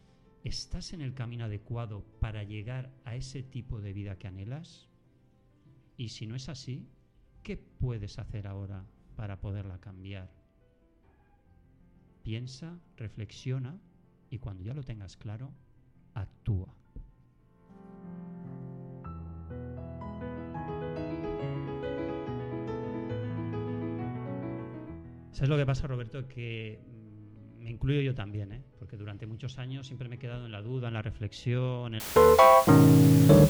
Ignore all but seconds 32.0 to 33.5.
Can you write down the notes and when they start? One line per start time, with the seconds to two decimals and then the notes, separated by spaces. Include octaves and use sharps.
32.16 D#2 A4 B4 C6
32.39 C5 E5 G5 B5 C#6
32.67 G#2 B2 D#3 C#4
33.29 A1 D2 D3 D#3 G3 C#5